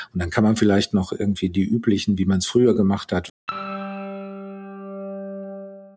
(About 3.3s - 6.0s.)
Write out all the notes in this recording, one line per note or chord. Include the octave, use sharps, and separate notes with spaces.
G3 E6